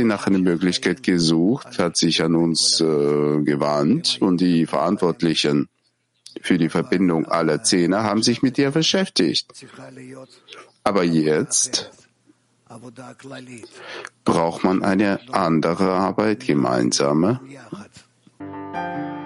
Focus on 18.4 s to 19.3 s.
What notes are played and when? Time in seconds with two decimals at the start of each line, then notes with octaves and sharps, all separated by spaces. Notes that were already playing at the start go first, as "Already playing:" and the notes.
Already playing: G2 D3
18.53 G2
18.73 F3 G5
18.95 D3